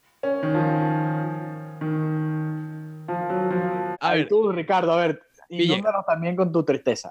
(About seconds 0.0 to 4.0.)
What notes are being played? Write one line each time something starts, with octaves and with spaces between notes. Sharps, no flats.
C#4
D#3
F3
D#3
F3
F#3
F3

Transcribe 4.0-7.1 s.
A ver, tú, Ricardo, a ver, Villegas. inúndanos también con tu tristeza.